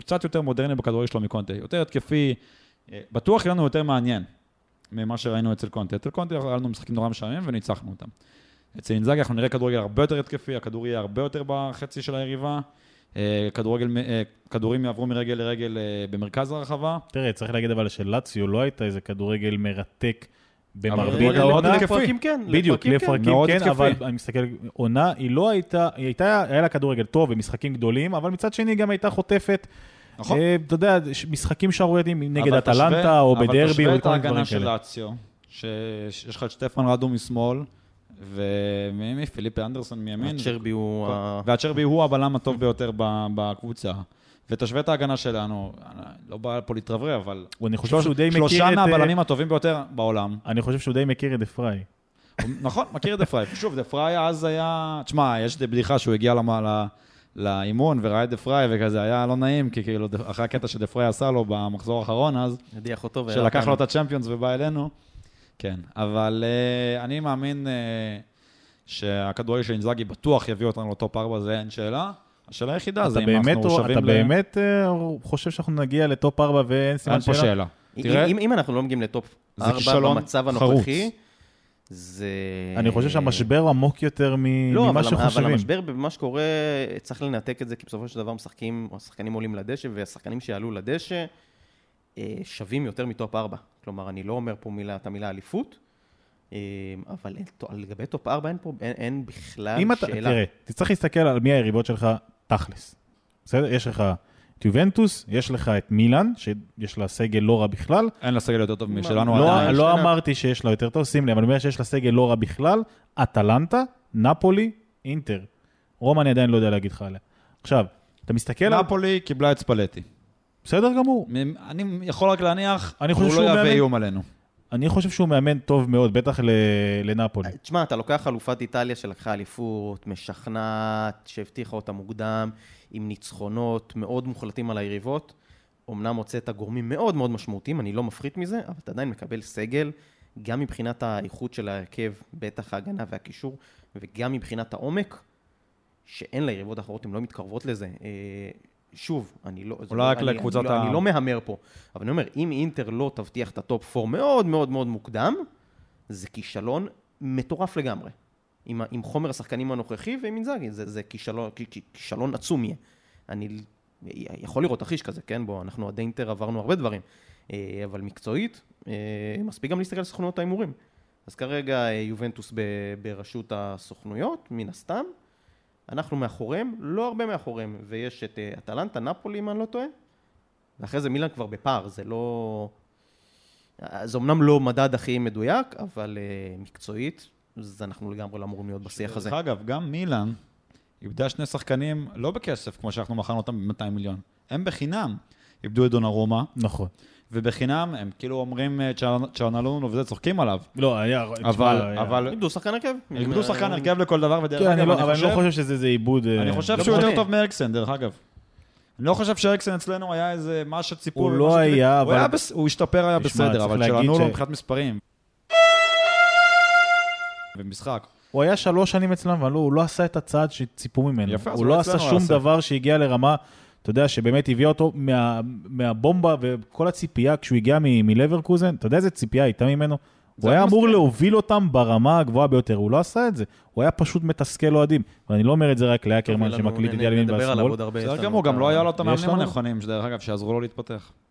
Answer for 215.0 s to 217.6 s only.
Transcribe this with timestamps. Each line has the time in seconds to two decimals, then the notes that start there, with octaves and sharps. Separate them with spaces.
215.52 E5
216.04 F5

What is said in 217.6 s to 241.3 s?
ומשחק. הוא היה שלוש שנים אצלנו, אבל הוא לא עשה את הצעד שציפו ממנו. יפה, אז הוא לא עשה שום. דבר שהגיע לרמה, אתה יודע, שבאמת הביא אותו מה- מהבומבה וכל הציפייה, כשהוא הגיע מ- מלברקוזן, אתה יודע איזה ציפייה הייתה ממנו? הוא היה אמור מסכים. להוביל אותם ברמה הגבוהה ביותר, הוא לא עשה את זה. הוא היה פשוט מתסכל אוהדים. ואני לא אומר את זה רק לאקרמן שמקליט על ימין ועל נדבר עליו שמאל. עוד הרבה. יש בסדר גמור, את גם לא היה לו את המאמנים? הנכונים, שדרך אגב, שעזרו לו להתפתח.